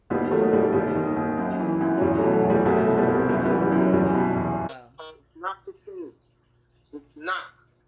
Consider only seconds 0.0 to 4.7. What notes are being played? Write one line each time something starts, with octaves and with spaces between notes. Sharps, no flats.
D#2 G3 B3
D#3 F#3 A3
D#2 G3
A3
D#2 G3
D#3
D#2
F#2
E3
F#2
F#3
E2 G3
F#3 A3
B2
F#3 A3
E2
G3 B3
C2 F#3 A3
B2
G3 B3
C2
C4
F#2 G3 B3
G3 B3
E3
G3
F#2 F#3
E2 G3
B2
E2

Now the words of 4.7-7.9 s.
with, not the same. It's not.